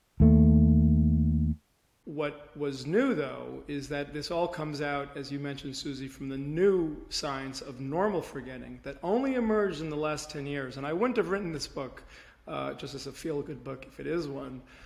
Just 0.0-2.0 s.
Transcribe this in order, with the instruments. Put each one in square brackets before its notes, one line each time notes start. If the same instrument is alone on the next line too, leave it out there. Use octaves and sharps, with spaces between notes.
[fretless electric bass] D#2 A3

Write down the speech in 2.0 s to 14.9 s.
What was new, though, is that this all comes out, as you mentioned, Susie, from the new science of normal forgetting that only emerged in the last 10 years. And I wouldn't have written this book uh, just as a feel good book, if it is one,